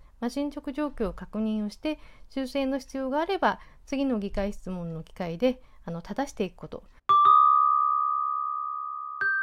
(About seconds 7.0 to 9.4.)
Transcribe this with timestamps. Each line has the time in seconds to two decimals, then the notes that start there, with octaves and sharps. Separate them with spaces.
7.09 D6
7.25 D#6
9.21 G6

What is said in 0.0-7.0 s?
まあ、進捗状況を確認をして、修正の必要があれば、次の議会質問の機会で、あの、正していくこと。